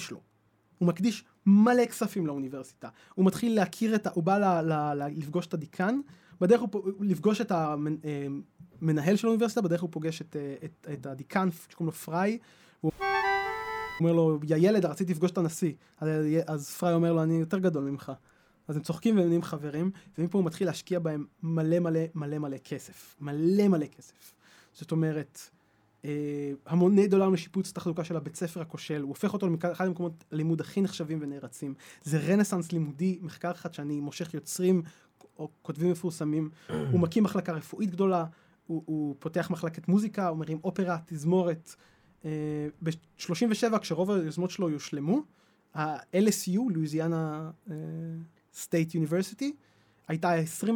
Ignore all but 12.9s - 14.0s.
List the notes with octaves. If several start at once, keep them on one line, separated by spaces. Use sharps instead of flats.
G4 C#6
A5
G4 B5
A4
A4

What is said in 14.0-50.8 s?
אומר לו, יא ילד, רציתי לפגוש את הנשיא. אז, אז פריי אומר לו, אני יותר גדול ממך. אז הם צוחקים והם נהיים חברים, ומפה הוא מתחיל להשקיע בהם מלא מלא מלא מלא כסף. מלא מלא כסף. זאת אומרת, אה, המוני דולר לשיפוץ תחזוקה של הבית ספר הכושל, הוא הופך אותו לאחד המקומות הלימוד הכי נחשבים ונערצים. זה רנסאנס לימודי, מחקר חדשני, מושך יוצרים או כותבים מפורסמים, הוא מקים מחלקה רפואית גדולה, הוא, הוא פותח מחלקת מוזיקה, הוא מרים אופרה, תזמורת. אה, ב-37 כשרוב היוזמות שלו יושלמו, ה-LSU, לואיזיאנה סטייט יוניברסיטי, הייתה ה-20